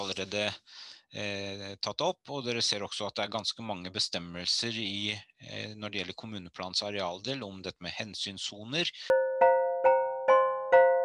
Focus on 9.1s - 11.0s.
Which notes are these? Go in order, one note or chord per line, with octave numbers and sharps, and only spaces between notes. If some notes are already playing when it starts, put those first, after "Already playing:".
Already playing: C5 D#5 A#5
C5 F5 A#5
C5 G5 A#5
C5 D#5 G#5 C6
C5 F5 A#5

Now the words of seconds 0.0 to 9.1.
allerede tatt opp. Og dere ser også at det er ganske mange bestemmelser i, eh, når det gjelder kommuneplanens arealdel om dette med hensynssoner.